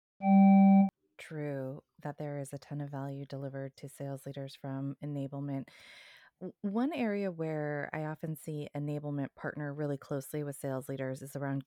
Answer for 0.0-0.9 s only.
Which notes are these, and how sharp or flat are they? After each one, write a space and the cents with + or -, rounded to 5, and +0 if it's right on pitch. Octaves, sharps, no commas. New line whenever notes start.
G3 +0 G5 -20